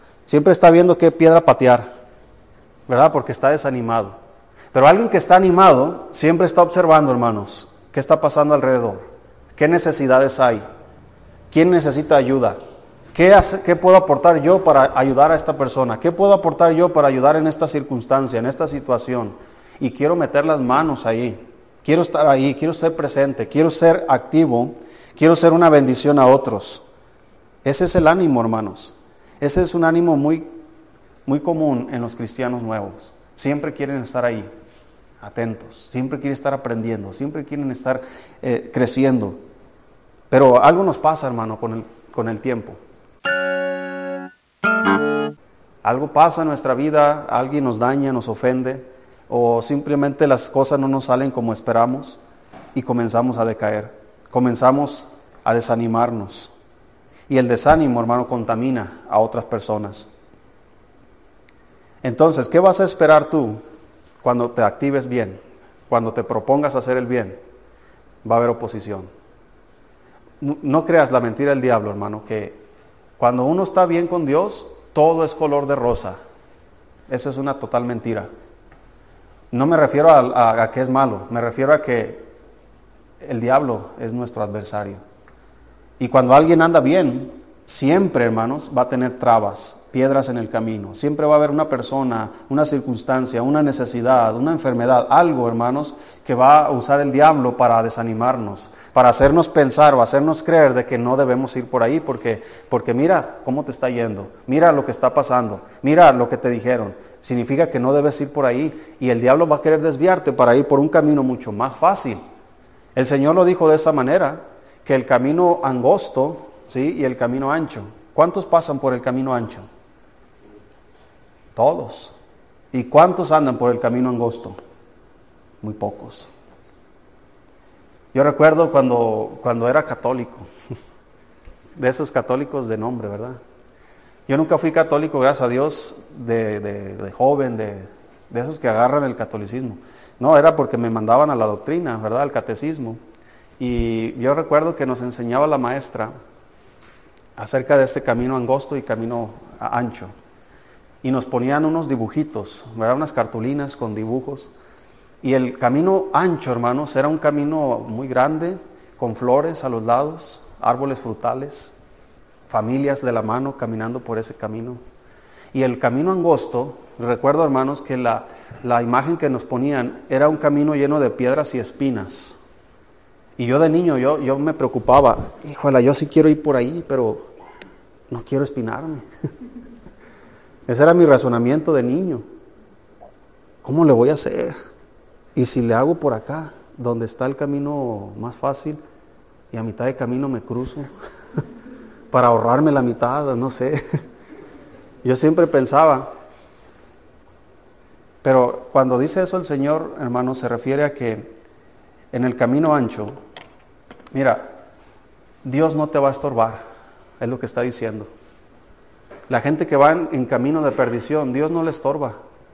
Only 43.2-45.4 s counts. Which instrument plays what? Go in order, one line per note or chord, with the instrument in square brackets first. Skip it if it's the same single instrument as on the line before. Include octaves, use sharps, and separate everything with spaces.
[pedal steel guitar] F#3 C#4 F6 [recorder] C#5 [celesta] F#6 A6 F7
[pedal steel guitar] G3 D#5 E5 [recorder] A3 [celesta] F6
[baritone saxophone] G2 [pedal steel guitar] G#4 D#6 G6
[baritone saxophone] D3 [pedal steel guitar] G#4